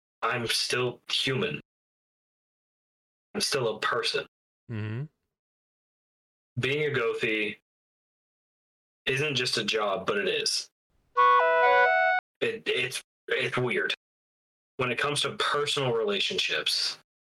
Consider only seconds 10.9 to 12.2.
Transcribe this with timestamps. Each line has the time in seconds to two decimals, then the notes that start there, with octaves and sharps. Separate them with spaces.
11.17 B4 C#6
11.40 E5
11.63 E5 F#5
11.66 C#5
11.86 E5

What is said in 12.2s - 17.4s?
It, it's it's weird. When it comes to personal relationships,